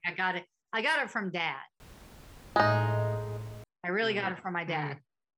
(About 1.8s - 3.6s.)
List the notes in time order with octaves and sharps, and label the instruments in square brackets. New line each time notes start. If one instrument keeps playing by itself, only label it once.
[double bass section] A2 [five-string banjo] G#3 D#4